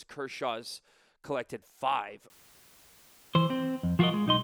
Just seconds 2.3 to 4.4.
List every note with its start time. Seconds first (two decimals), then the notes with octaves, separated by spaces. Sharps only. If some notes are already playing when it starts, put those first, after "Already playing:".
3.35 E3 C5
3.50 C4
3.83 F2
3.99 F3 F4 F#4 G#4 A#4 D#5
4.14 G#3
4.26 B1 D#4 D#5 C6